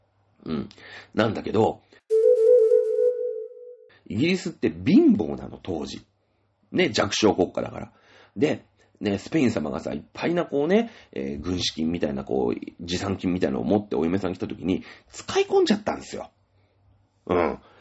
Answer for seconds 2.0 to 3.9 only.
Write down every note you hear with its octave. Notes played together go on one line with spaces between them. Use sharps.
A4
B4
A4
B4
A4
B4
A4
B4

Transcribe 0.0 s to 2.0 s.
うん。なんだけど、